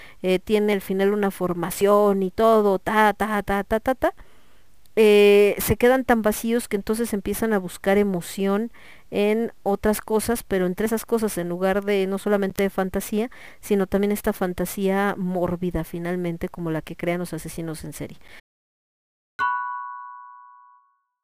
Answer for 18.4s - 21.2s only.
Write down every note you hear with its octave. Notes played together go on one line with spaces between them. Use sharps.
B5 C#6 F#6